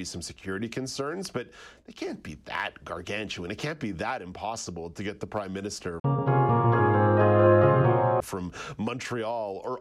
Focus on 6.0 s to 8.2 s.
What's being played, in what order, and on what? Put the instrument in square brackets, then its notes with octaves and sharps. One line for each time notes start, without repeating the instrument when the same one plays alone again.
[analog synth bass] C#3 [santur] A#3
[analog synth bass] C#3
[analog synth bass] C3 [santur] C#4 F4 G#4
[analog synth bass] A#2 [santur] A#3
[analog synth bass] A#2
[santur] C#4 F4 G#4
[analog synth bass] G#2
[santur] C4
F4 G#4 D#5
C4
[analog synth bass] C#3 [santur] F4 G#4 D#5
[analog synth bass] C3
[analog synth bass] A#2 [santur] F#3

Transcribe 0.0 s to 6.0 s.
some security concerns, but they can't be that gargantuan. It can't be that impossible to get the prime minister